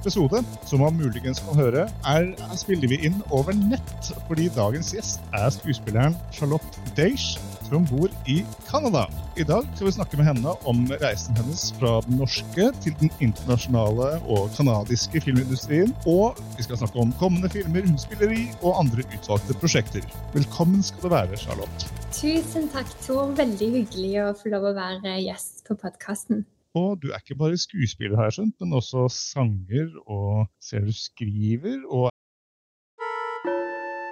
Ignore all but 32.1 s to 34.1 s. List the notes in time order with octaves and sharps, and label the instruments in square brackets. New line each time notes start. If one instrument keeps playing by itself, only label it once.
[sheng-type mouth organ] A4 A#4 B5
[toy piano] F4 C#5 [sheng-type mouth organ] A5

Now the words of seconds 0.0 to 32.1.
episode, som man muligens kan høre, er, spiller vi inn over nett, fordi dagens gjest er skuespilleren Charlotte Deish, som bor i Canada. I dag skal vi snakke med henne om reisen hennes fra den norske til den internasjonale og canadiske filmindustrien. Og vi skal snakke om kommende filmer hun spiller i, og andre utvalgte prosjekter. Velkommen skal du være, Charlotte. Tusen takk, Tor. Veldig hyggelig å få lov å være gjest på podkasten. Og du er ikke bare skuespiller, har jeg skjønt, men også sanger, og ser du skriver, og